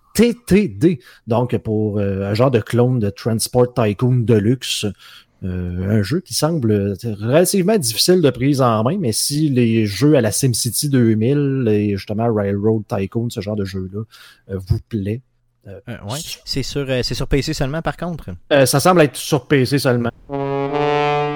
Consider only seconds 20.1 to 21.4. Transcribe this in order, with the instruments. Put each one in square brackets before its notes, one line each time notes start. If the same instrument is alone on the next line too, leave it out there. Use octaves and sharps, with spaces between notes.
[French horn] C#3
D3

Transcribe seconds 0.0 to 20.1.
TTD, donc pour euh, un genre de clone de Transport Tycoon Deluxe, un jeu qui semble relativement difficile de prise en main, mais si les jeux à la SimCity 2000 et justement Railroad Tycoon, ce genre de jeu-là, vous plaît, euh, euh, ouais. C'est sur, euh, sur PC seulement, par contre? ça semble être sur PC seulement.